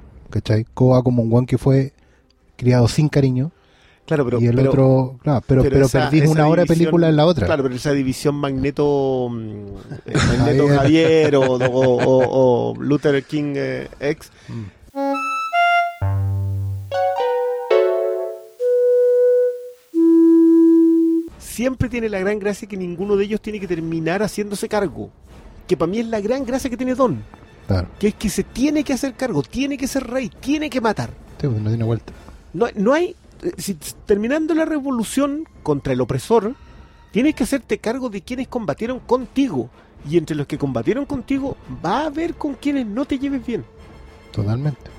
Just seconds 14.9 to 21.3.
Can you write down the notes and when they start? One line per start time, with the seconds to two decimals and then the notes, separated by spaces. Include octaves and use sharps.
14.95 C#4
15.14 E6
15.53 F5
16.02 G2
16.92 C#5 F#5
17.16 B4 G5 A#5
17.71 F#4 A4 C5 C#5 E5
18.60 B4
19.94 E4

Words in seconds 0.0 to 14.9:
¿Cachai? Koba como un guan que fue criado sin cariño Claro, pero, y el pero- otro, claro, pero, pero, esa- esa una hora de película en la otra. Claro, pero esa división Magneto, mm, eh, Magneto Javier. Javier o, o- o- o Luther King eh, X, Mm.